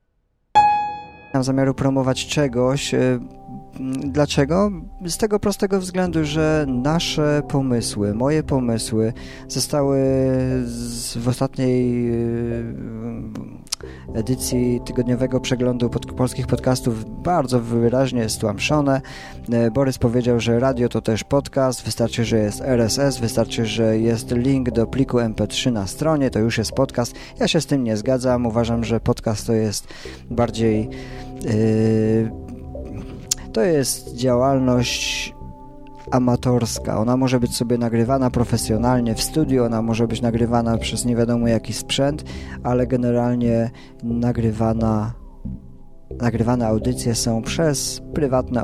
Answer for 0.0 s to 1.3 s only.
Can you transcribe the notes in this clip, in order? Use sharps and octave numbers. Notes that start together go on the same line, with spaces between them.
G#5